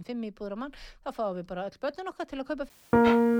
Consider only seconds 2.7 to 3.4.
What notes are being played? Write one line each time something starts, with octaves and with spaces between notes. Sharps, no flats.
A#3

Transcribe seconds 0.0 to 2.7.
um fimm íbúður á mann þá fáum við bara öll börnin okkar til að kaupa